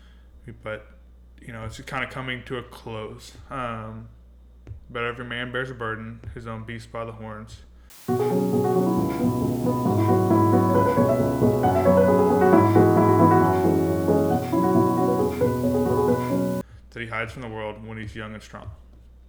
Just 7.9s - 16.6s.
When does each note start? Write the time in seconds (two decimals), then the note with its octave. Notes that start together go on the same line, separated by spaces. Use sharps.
8.08 B2 F#4
8.19 G#4
8.30 F#3 C#4 G#4
8.53 B2 G#4
8.64 F#4
8.75 F#3 F#4
8.78 C#4
8.86 E4
8.97 C#2
9.19 B2 B3
9.41 C#2
9.64 B2 B3
9.85 G#2 F#4
9.97 E4
10.08 F#3 B3 F#4
10.30 G#2 E4
10.52 F#3 B3 F#4
10.69 C#5
10.75 C#2 B4
10.86 B4
10.97 B2 G#3 C#5
11.09 E5
11.20 C#2
11.41 B2 G#3
11.63 F#2 F#5
11.75 E5
11.85 F#3 B3 C#5
11.97 B4
12.08 F#2 G#4
12.19 G#4
12.30 F#3 B3 G#4
12.41 F#4
12.52 G#2 E4
12.75 E3 G#3 B3 F#4
12.96 G#2 E4
13.08 F#4
13.19 E3 G#3 B3 E4
13.31 F#4
13.41 F#2
13.63 E3 G#3 C#4
13.86 F#2
14.08 E3 G#3 C#4
14.30 B2 F#5
14.52 C#4 E4
14.56 F#3
14.63 F#4
14.74 B2 E4
14.86 F#4
14.96 F#3 F#4
15.00 C#4
15.08 B4
15.19 E2 G#4
15.41 B2 B3 B4
15.63 E2 C#5
15.74 G#4
15.85 B2 B3 F#4
15.97 G#4
16.07 B2 B4
16.30 F#3 C#4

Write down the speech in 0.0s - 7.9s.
But you know, it's kind of coming to a close. Um, but every man bears a burden, his own beast by the horns,